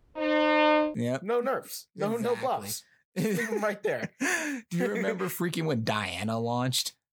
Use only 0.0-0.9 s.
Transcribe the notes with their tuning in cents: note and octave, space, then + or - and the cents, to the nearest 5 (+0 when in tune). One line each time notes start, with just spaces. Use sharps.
D#4 -40 C5 +0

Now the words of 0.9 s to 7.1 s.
Yeah. No nerfs. No no Exactly. buffs. Right there. Do you remember freaking when Diana launched?